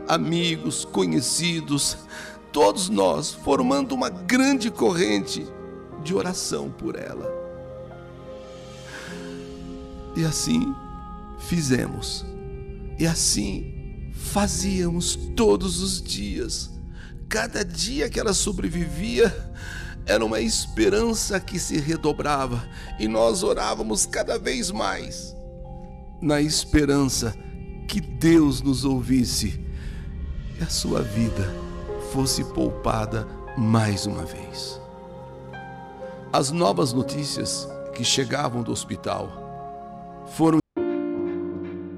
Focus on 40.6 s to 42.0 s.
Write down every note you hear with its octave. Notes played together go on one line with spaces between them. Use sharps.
A#2 F3 D4 F4
F#2 F3
F#2 F3